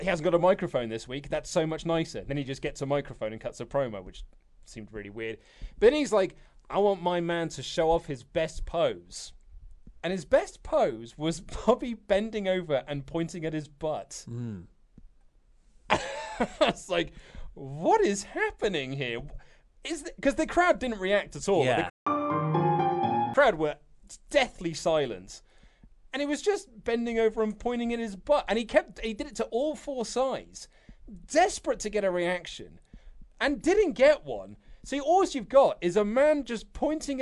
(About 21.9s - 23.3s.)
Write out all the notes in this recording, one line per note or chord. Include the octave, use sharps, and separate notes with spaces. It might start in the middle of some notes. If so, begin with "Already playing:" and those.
D4 D6
D#3 C6
F3 G#5
F3 G5
A#2 G#5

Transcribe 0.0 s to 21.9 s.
He hasn't got a microphone this week. That's so much nicer. Then he just gets a microphone and cuts a promo, which seemed really weird. But then he's like, I want my man to show off his best pose. And his best pose was Bobby bending over and pointing at his butt. Hmm. I was like, what is happening here? Is because the crowd didn't react at all. Yeah. The